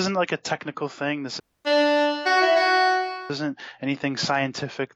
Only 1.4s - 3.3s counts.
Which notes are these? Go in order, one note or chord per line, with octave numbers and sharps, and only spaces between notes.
D4
F#4
E4
F#4